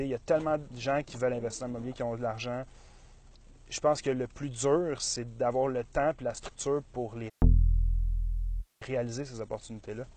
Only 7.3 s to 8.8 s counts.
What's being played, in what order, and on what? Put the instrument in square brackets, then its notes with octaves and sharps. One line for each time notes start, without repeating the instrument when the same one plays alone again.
[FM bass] E1